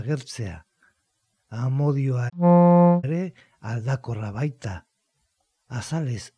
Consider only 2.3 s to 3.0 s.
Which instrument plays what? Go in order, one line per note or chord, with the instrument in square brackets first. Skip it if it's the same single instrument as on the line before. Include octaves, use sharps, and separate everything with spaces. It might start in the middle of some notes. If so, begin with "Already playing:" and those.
[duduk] F3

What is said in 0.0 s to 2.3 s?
agertzea. Amodioa